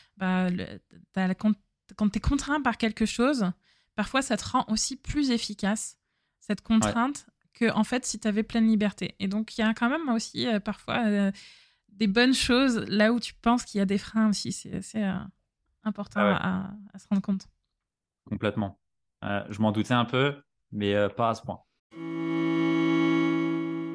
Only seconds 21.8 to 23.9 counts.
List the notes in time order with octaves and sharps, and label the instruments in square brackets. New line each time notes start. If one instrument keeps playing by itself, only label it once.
[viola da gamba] E3 C#4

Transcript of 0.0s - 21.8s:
bah, quand, tu es contraint par quelque chose, parfois ça te rend aussi plus efficace, cette contrainte, que en fait si tu avais pleine liberté. Et donc il y a quand même aussi euh, parfois des bonnes choses là où tu penses qu'il y a des freins aussi. C'est assez important ah à, se rendre compte. Complètement. je m'en doutais un peu, mais pas à ce point.